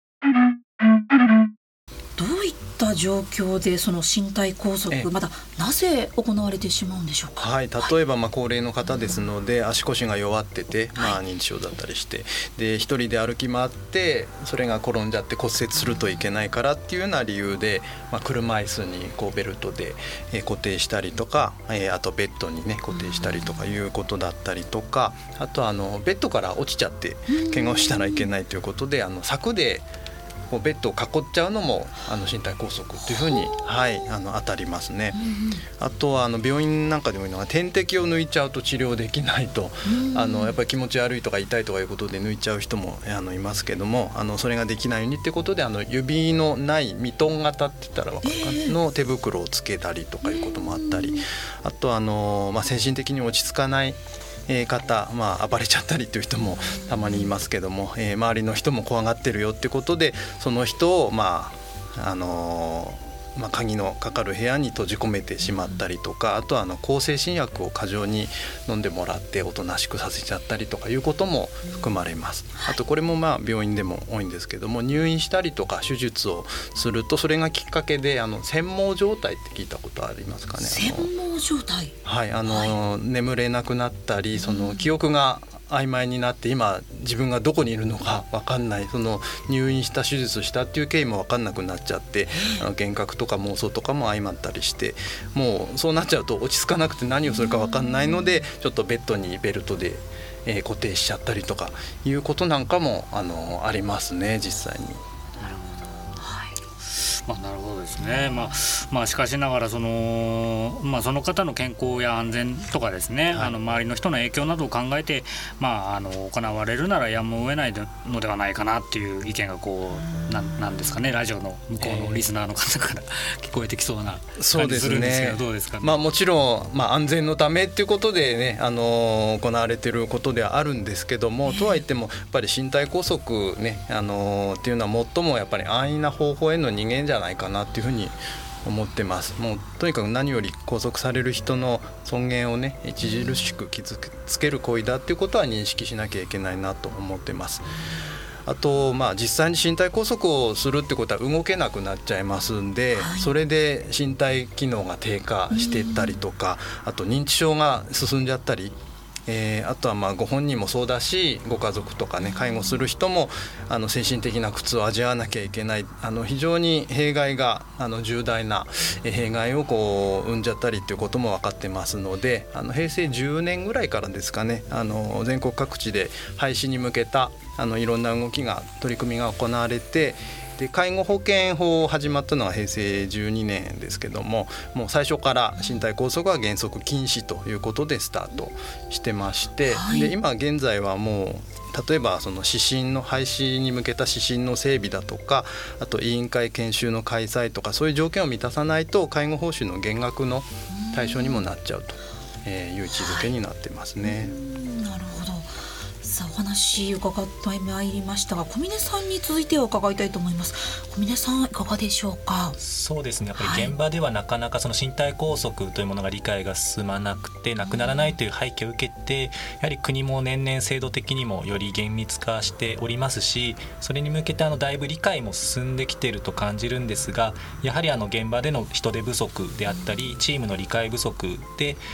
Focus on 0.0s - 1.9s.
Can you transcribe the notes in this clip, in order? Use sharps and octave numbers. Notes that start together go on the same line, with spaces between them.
C#4
B3
A3
C#4
B3
A3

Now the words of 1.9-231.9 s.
どういった状況でその身体拘束まだなぜ行われてしまうんでしょうか？はい、例えばまあ高齢の方ですので、足腰が弱ってて、まあ認知症だったりして、で一人で歩き回ってそれが転んじゃって骨折するといけないからっていうような理由で、まあ車椅子にこうベルトで固定したりとか、えあとベッドにね固定したりとかいうことだったりとか、あとあのベッドから落ちちゃって怪我をしたらいけないということで、あの柵でこうベッドを囲っちゃうのもあの身体拘束っていうふうに、はい、あの当たりますね。あとはあの病院なんかでもいいのが点滴を抜いちゃうと治療できないと、あのやっぱり気持ち悪いとか痛いとかいうことで抜いちゃう人もあのいますけどもあのそれができないようにってことであの指のないミトン型って言ったら分かるかな、の手袋をつけたりとかいうこともあったり。あとあの、まあ、精神的に落ち着かない方、まあ、暴れちゃったりという人もたまにいますけども、えー、周りの人も怖がってるよってことでその人をまああのーまあ、鍵のかかる部屋に閉じ込めてしまったりとかあとはあの抗精神薬を過剰に飲んでもらっておとなしくさせちゃったりとかいうことも含まれます。あとこれもまあ病院でも多いんですけども入院したりとか手術をするとそれがきっかけであの専門状態って聞いたことありますかね？専門状態？はいあの、はい、眠れなくなったりその記憶が曖昧になって今自分がどこにいるのか分かんない。その入院した手術したっていう経緯も分かんなくなっちゃってあの幻覚とか妄想とかも相まったりしてもうそうなっちゃうと落ち着かなくて何をするか分かんないのでちょっとベッドにベルトで、えー、固定しちゃったりとかいうことなんかもあのありますね実際に。まあ、なるほどですね、まあまあ、しかしながらその,、まあ、その方の健康や安全とかですね、はい、あの周りの人の影響などを考えて、まあ、あの行われるならやむを得ないのではないかなっていう意見がこうななんですかね。ラジオの向こうのリスナーの方から、えー、聞こえてきそうな感じするんですけど、ね、どうですか、ね、まあ、もちろん、まあ、安全のためっていうことでね、あの行われてることではあるんですけども、とはいってもやっぱり身体拘束ね、あのっていうのは最もやっぱり安易な方法への人間じゃないかなっていうふうに思ってますもうとにかく何より拘束される人の尊厳をね著しく傷つける行為だっていうことは認識しなきゃいけないなと思ってます。あと、まあ、実際に身体拘束をするってことは動けなくなっちゃいますんで、はい、それで身体機能が低下していったりとか、あと認知症が進んじゃったりえー、あとはまあご本人もそうだしご家族とかね介護する人もあの精神的な苦痛を味わわなきゃいけない。あの非常に弊害があの重大な 弊害をこう生んじゃったりということも分かってますのであの平成10年ぐらいからですかねあの全国各地で廃止に向けたあのいろんな動きが取り組みが行われて で介護保険法始まったのは平成12年ですけどももう最初から身体拘束は原則禁止ということでスタート してまして、はい、で今現在はもう例えばその指針の廃止に向けた指針の整備だとかあと委員会研修の開催とかそういう条件を満たさないと介護報酬の減額の対象にもなっちゃうという位置づけになってますね。なるほどさあお話伺ってまいりましたが小峰さんに続いては伺いたいと思います。小峰さんいかがでしょうか？そうですね。やっぱり現場ではなかなかその身体拘束というものが理解が進まなくてなくならないという背景を受けてやはり国も年々制度的にもより厳密化しておりますしそれに向けてあのだいぶ理解も進んできていると感じるんですがやはりあの現場での人手不足であったりチームの理解不足で、